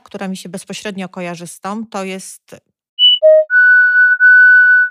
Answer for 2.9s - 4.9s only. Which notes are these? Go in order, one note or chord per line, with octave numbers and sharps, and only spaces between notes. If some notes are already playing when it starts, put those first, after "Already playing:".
F#7
D#5
F#6
F#6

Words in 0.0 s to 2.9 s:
która mi się bezpośrednio kojarzy z tą, to jest